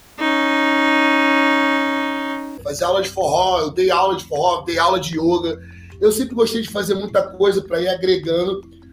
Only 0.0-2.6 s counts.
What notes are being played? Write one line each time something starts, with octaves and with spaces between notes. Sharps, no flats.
C#4 D#4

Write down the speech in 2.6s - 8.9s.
Fazer aula de forró, eu dei aula de forró, dei aula de yoga. Eu sempre gostei de fazer muita coisa para ir agregando